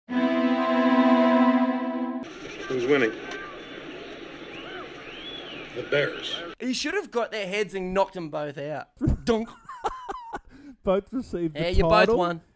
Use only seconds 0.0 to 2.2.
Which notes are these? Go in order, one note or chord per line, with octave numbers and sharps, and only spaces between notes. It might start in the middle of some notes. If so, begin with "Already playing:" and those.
B3 C4 E4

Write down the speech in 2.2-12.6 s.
Who's winning? The Bears. He should have got their heads and knocked them both out. Dunk. Both received the Yeah, you both won.